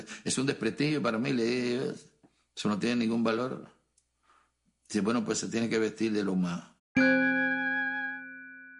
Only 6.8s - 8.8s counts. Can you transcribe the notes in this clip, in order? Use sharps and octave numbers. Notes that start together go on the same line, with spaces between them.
C4 G#5 F#6 G#6 D7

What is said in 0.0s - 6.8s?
es un desprestigio para mí. Le dije, eso no tiene ningún valor. Dice, bueno, pues se tiene que vestir de lo más.